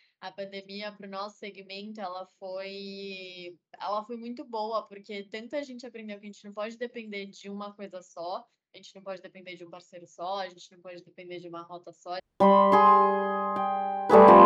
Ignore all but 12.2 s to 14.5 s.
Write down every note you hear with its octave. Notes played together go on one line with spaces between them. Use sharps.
G3 B5 C6
G#4 C6
G5
G3 A3 G#4 B4
F3 C4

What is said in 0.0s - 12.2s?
a pandemia para o nosso segmento ela foi, ela foi muito boa porque tanta gente aprendeu que a gente não pode depender de uma coisa só, a gente não pode depender de um parceiro só, a gente não pode depender de uma rota só, a